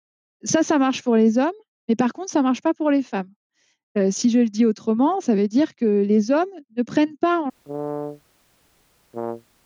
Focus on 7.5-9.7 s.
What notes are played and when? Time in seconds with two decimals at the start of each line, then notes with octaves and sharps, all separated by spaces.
7.68 D3
9.15 A#2